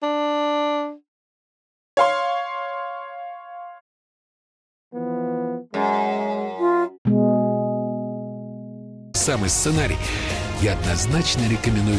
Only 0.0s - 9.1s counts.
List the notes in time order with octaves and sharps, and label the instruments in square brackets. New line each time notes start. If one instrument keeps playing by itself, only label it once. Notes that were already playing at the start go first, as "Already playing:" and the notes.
[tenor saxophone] D4
[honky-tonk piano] C#5 F5 C6
[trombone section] E3 F3 B3
[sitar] F#2 [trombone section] G#3
[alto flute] F4
[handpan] B2 G#3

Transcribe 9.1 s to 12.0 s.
самый сценарий. Я однозначно рекомендую